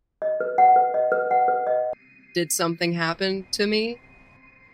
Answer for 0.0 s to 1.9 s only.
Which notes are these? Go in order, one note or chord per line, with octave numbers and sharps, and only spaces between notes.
D#5
B4
F#5
B4
D#5
B4
F#5
B4
D#5